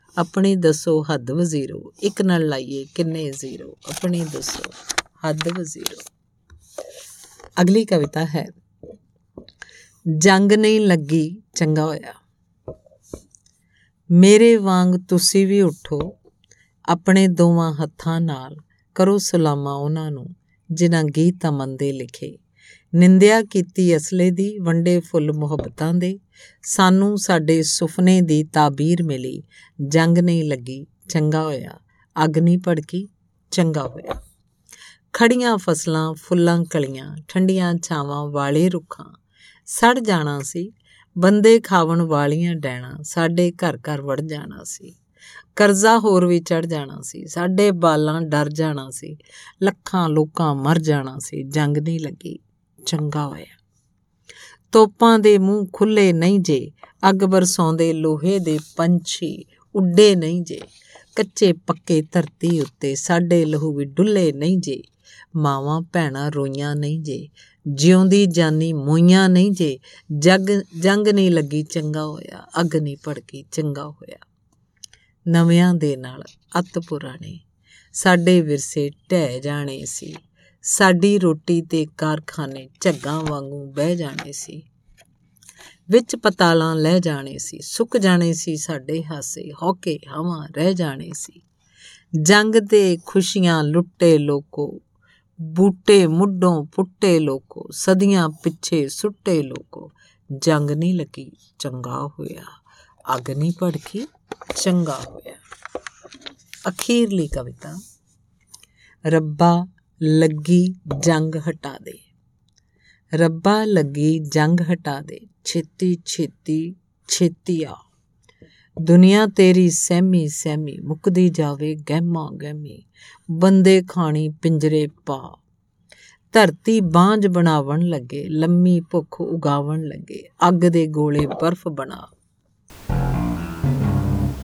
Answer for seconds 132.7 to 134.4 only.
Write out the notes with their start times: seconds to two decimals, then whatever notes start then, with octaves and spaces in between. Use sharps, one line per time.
132.89 F1 E2
133.13 A#1
133.36 E2
133.63 C#3 B3
133.80 C2 G2 C#3 G#3